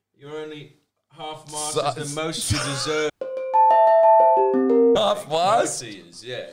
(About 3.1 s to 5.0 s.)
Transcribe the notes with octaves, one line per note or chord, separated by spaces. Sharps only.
C5
C5
A5
E5
E5
A5
C5
G4
C4
A#4